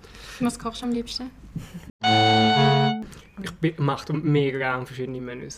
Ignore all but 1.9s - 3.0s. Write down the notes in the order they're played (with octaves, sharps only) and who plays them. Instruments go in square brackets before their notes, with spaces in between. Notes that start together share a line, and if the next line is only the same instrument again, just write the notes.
[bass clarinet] A2 [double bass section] A3 [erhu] F#5
[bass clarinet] C#3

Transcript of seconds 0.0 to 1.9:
Was kochst du am liebsten?